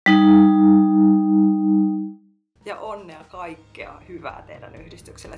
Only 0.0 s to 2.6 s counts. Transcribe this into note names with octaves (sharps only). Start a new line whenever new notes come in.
G3 D#4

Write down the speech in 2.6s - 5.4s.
Ja onnea kaikkea hyvää teidän yhdistykselle.